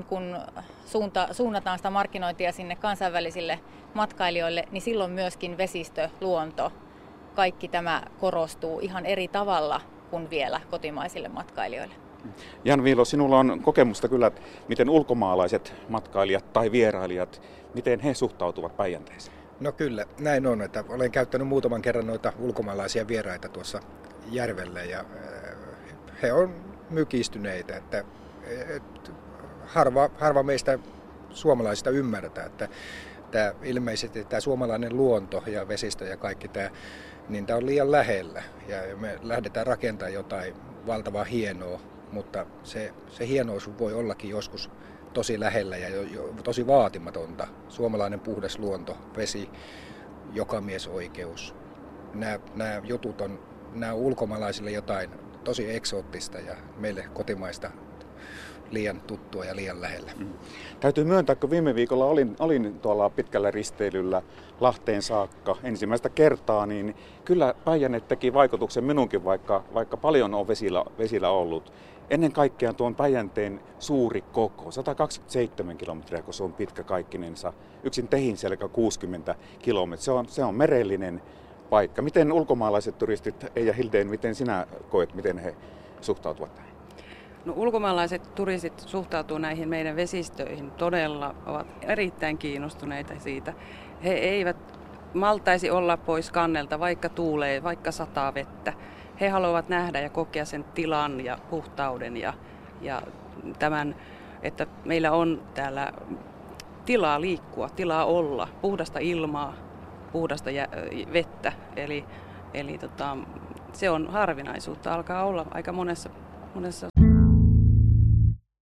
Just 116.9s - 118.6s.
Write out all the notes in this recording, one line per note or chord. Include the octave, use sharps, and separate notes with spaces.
D1 A1 E2 A3